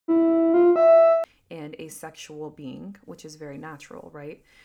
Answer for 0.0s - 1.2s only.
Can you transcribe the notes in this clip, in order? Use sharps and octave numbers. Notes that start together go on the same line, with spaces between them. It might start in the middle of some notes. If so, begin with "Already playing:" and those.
E4
F4
E5